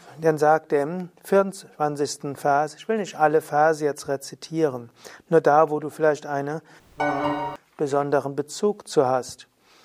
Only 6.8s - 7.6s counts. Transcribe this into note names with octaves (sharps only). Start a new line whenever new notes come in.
D3 F#5
C#3
D3
A#5